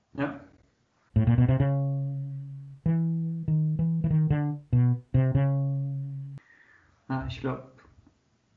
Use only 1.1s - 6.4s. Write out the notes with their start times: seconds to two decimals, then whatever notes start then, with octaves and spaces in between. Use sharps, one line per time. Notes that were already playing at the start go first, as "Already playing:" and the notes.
1.16 A2
1.27 A#2
1.38 B2
1.49 C3
1.60 C#3
2.86 E3
3.48 D#3
3.79 E3
4.04 E3
4.10 D#3
4.30 D3
4.73 B2
5.14 C3
5.35 C#3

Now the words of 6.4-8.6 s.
ja ich glaube,